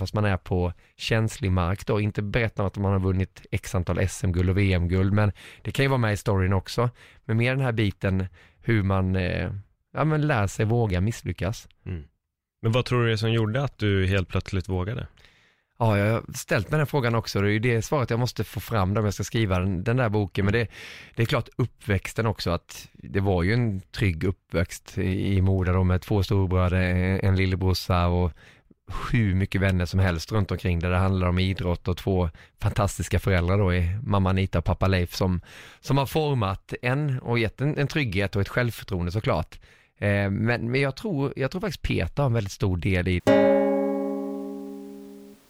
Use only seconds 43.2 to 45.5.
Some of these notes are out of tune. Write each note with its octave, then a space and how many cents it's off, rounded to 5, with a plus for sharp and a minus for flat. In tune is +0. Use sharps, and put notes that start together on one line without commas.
G#3 -40 C#4 +0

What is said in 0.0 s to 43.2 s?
fast man är på känslig mark då, inte berätta att man har vunnit x antal SM-guld och VM-guld, men det kan ju vara med i storyn också. Men mer den här biten hur man eh, ja, men lär sig våga misslyckas. Mm. Men vad tror du det är som gjorde att du helt plötsligt vågade? Ja, jag har ställt mig den frågan också. Det är ju det svaret jag måste få fram om jag ska skriva den, den där boken. Men det, det är klart uppväxten också, att det var ju en trygg uppväxt i, Moda Mora då med två storbröder, en, en lillebrorsa och hur mycket vänner som helst runt omkring där det handlar om idrott och två fantastiska föräldrar då i mamma Anita och pappa Leif som, som har format en och gett en, en trygghet och ett självförtroende såklart. Eh, men, men jag tror, jag tror faktiskt Peter har en väldigt stor del i